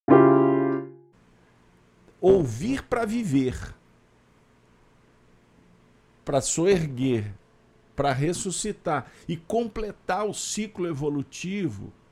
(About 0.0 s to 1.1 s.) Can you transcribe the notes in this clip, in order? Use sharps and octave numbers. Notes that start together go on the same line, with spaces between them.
C#3 E4 F4 G4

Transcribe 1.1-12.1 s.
ouvir para viver, para soerguer, para ressuscitar e completar o ciclo evolutivo